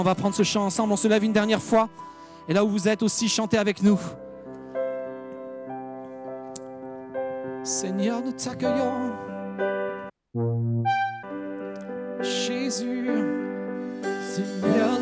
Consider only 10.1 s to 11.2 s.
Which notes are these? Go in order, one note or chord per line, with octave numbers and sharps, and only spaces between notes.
A#2
G5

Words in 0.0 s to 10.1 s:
va prendre ce chant ensemble, on se lève une dernière fois. Et là où vous êtes aussi, chantez avec nous. Seigneur, nous t'accueillons.